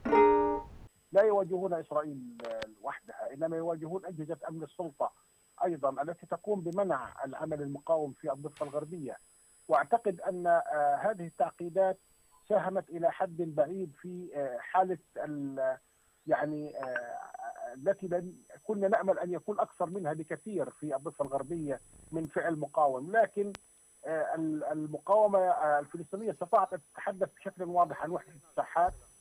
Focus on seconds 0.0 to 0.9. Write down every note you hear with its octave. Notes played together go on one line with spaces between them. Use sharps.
C#4 D4 G#4 A#4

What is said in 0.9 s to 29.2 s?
لا يواجهون إسرائيل وحدها إنما يواجهون أجهزة أمن السلطة أيضا التي تقوم بمنع العمل المقاوم في الضفة الغربية. وأعتقد أن هذه التعقيدات ساهمت إلى حد بعيد في حالة يعني آه، التي كنا نأمل أن يكون أكثر منها بكثير في الضفة الغربية من فعل مقاوم، لكن آه، المقاومة آه، الفلسطينية استطاعت أن تتحدث بشكل واضح عن وحدة الساحات